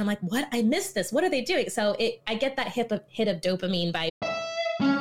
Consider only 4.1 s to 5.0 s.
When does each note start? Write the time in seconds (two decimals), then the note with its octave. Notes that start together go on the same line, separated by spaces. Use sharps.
4.23 E5
4.81 C#4